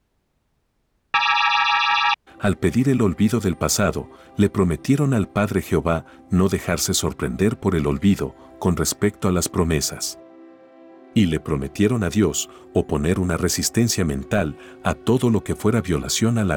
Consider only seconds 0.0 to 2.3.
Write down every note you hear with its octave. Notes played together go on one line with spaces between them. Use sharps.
G#5 A#5 D6 E6